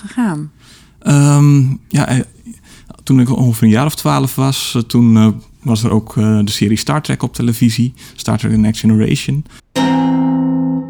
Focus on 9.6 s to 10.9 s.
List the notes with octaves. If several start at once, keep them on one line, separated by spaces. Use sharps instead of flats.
E2 E3 C4 A#5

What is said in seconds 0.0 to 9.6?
gegaan? Um, ja, toen ik ongeveer een jaar of twaalf was, toen was er ook de serie Star Trek op televisie. Star Trek The Next Generation.